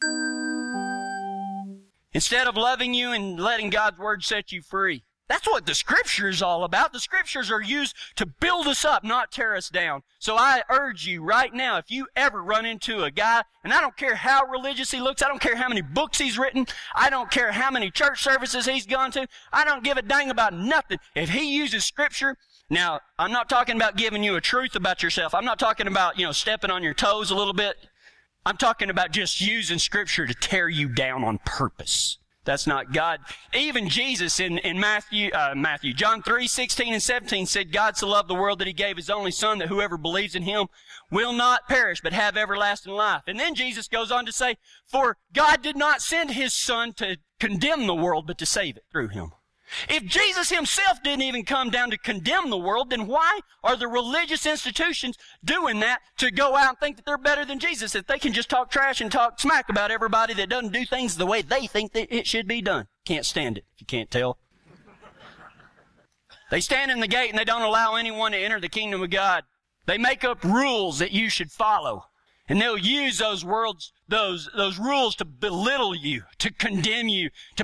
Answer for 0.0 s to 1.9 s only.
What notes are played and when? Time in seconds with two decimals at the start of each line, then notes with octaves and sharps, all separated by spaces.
0.02 B3 D#4 G6
0.74 G3 G5